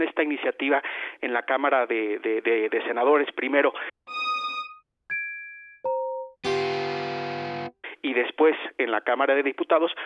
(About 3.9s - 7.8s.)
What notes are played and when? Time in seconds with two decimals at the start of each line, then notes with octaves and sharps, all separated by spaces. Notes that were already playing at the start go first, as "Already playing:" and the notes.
4.12 D#6
5.10 G#6 D7
5.84 C5 A#5
6.45 B3 F4 G4